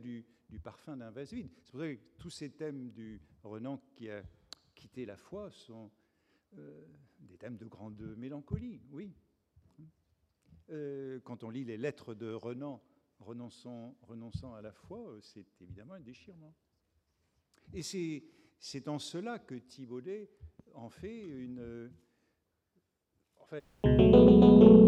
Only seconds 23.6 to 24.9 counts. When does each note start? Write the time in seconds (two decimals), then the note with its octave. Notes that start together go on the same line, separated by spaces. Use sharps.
23.84 C#2 B2 G#3
23.99 F#3 A3
24.13 G#3 B3
24.28 G#3 B3
24.42 G#3 B3
24.61 F#3 A3